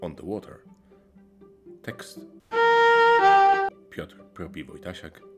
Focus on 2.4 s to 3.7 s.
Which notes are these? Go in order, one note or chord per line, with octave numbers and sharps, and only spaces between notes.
A#4
G4